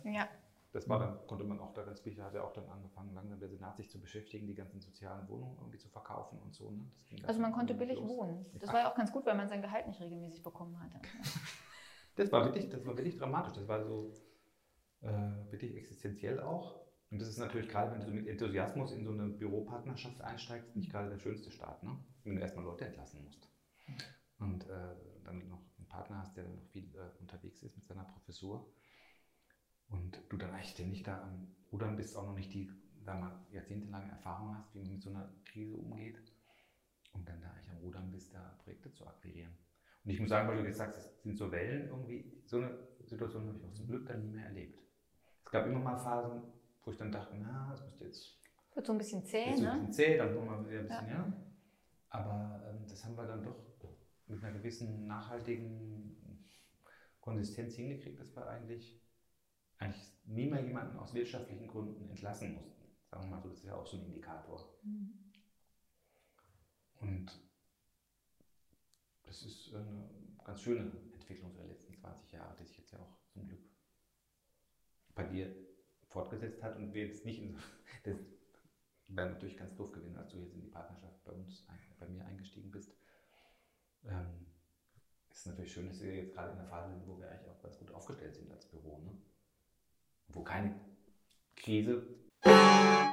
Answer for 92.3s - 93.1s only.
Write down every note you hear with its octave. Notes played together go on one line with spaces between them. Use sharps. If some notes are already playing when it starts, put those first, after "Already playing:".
D3 F#3 G3 D4 A4 C5 G#5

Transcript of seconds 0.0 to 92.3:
Ja. Das war dann, konnte man auch da ganz sicher, hat ja auch dann angefangen, langsam der Senat sich zu beschäftigen, die ganzen sozialen Wohnungen irgendwie zu verkaufen und so. Ne? Das ging dann Also man konnte billig los. wohnen. Das war ja auch ganz gut, weil man sein Gehalt nicht regelmäßig bekommen hatte. Das war wirklich, das war wirklich dramatisch. Das war so äh, wirklich existenziell auch. Und das ist natürlich gerade, wenn du mit Enthusiasmus in so eine Büropartnerschaft einsteigst, nicht gerade der schönste Start, ne? wenn du erstmal Leute entlassen musst. Und äh, dann noch einen Partner hast, der dann noch viel äh, unterwegs ist mit seiner Professur. Und du dann eigentlich ständig da am Rudern bist, auch noch nicht die, sagen mal, jahrzehntelange Erfahrung hast, wie man mit so einer Krise umgeht. Und dann da eigentlich am Rudern bist, da Projekte zu akquirieren. Und ich muss sagen, weil du jetzt sagst, es sind so Wellen irgendwie, so eine Situation habe ich auch zum Glück dann nie mehr erlebt. Es gab immer mal Phasen, wo ich dann dachte, na, das müsste jetzt, Wird so ein bisschen zäh, jetzt so ein ne? bisschen zäh, dann nochmal wieder ein bisschen, ja. Aber ähm, das haben wir dann doch mit einer gewissen nachhaltigen Konsistenz hingekriegt, dass wir eigentlich, eigentlich nie mehr jemanden aus wirtschaftlichen Gründen entlassen mussten. Sagen wir mal so, das ist ja auch so ein Indikator. Und das ist eine ganz schöne Entwicklung der letzten 20 Jahre, die sich jetzt ja auch zum Glück bei dir fortgesetzt hat und wir jetzt nicht in so, das wäre natürlich ganz doof gewesen, als du jetzt in die Partnerschaft bei uns, bei mir eingestiegen bist. Ähm, ist natürlich schön, dass wir jetzt gerade in der Phase sind, wo wir eigentlich auch ganz gut aufgestellt sind als Büro. Ne? Wo keine Krise,